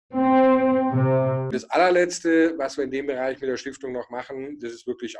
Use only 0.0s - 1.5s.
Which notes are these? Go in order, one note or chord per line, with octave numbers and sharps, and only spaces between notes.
C4
C3